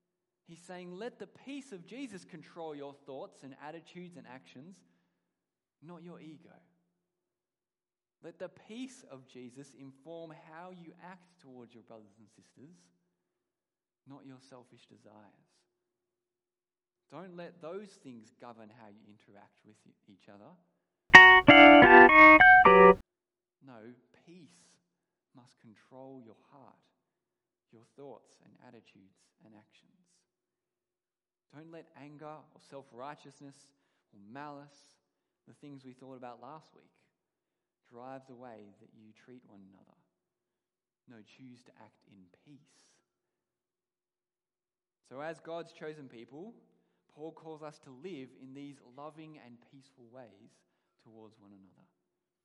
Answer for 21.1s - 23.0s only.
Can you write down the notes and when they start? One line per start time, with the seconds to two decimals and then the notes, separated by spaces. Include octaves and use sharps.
21.15 F#4 A#5
21.48 D4 E4 F5 F#5
21.82 B3 F4 G4 A5
22.09 D#4 C#6
22.40 F#5 G6
22.65 F#3 G4 B4 A#5 D6